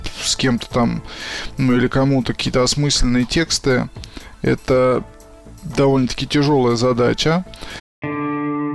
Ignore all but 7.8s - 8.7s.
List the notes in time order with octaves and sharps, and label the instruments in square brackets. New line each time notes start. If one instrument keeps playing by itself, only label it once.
[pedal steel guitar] D3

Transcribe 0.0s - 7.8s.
с кем-то там, ну или кому-то какие-то осмысленные тексты, это довольно-таки тяжелая задача.